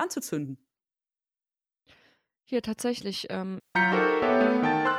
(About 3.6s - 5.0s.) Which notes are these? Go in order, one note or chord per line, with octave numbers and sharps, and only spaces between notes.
F#3 F4 A#5 G6 B6 C#7
D#4 F#4 G4 A4 A#4 C5
B3 G4 A4 B4 C#5 E5
A3 B3
D#3 G5 A5 A6
C5 C6 E6 F#6